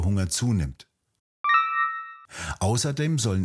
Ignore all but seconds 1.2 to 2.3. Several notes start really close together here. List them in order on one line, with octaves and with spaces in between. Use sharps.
D6 A#6 E6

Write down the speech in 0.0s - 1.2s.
Hunger zunimmt.